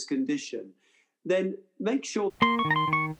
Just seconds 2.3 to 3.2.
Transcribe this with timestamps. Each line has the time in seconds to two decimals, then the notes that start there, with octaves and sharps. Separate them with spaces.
2.42 A#3 C6
2.59 C#6
2.65 D#3
2.71 A#5
2.76 C6
2.88 D#3
2.93 C#6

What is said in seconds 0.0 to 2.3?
condition, then make sure